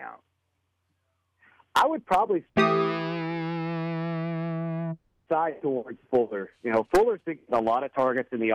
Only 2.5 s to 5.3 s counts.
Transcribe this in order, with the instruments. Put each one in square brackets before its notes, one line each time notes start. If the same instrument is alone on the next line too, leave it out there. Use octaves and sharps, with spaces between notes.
[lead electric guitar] E3 [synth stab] A3 G4 D#6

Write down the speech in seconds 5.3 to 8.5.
side towards Fuller. You know, Fuller's been a lot of targets in the